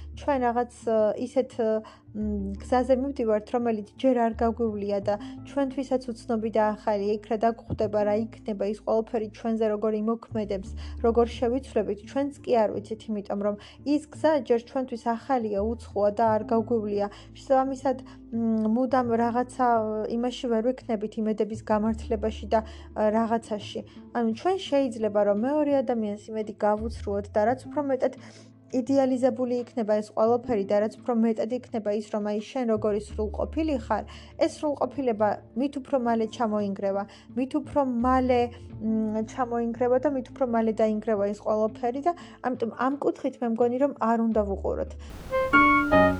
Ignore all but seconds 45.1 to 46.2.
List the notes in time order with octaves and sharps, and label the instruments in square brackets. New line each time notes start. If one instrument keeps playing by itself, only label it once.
[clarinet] C5
[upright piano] D4 F6 [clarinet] C#6
[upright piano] F#2 G#5 [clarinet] D#5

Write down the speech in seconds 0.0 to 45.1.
ჩვენ რაღაც ისეთ გზაზე მივდივართ, რომელიც ჯერ არ გაგვივლია და ჩვენთვისაც უცნობი და ახალი, იქ რა დაგხვდება, რა იქნება ის ყველაფერი ჩვენზე როგორ იმოქმედებს, როგორ შევიცვლებით, ჩვენც კი არ ვიცით, იმიტომ რომ ის გზა ჯერ ჩვენთვის ახალია, უცხოა და არ გაგვივლია. შესაბამისად, მუდამ რაღაცა იმაში ვერ ვიქნებით იმედების გამართლებაში და რაღაცაში. ანუ ჩვენ შეიძლება რომ მეორე ადამიანს იმედი გავუცრუოთ და რაც უფრო მეტად იდეალიზებული იქნება ეს ყველაფერი და რაც უფრო მეტად იქნება ის რომ აი შენ როგორი სრულყოფილი ხარ, ეს სრულყოფილება მით უფრო მალე ჩამოინგრევა, მით უფრო მალე ჩამოინგრევა და მით უფრო მალე დაინგრევა ეს ყველაფერი და ამიტომ ამ კუთხით მე მგონი რომ არ უნდა ვუყუროთ.